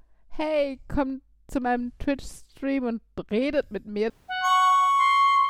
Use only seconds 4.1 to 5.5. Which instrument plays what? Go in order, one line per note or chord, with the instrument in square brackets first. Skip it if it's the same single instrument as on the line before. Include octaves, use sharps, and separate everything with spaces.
[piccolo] F#5
[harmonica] C#6
[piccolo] C6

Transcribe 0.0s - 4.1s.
hey, komm zu meinem Twitch-Stream und redet mit mir.